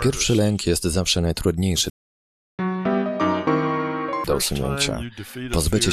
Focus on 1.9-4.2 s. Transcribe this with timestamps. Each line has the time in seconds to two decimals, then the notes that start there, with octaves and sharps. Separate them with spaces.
2.59 F#3 F#4
2.85 G3 B3 G4 E5
3.06 D#5
3.20 F#2 D#4 A#5 D6
3.47 D#3 C4 E4 A#4 C#6
4.08 C#5 C6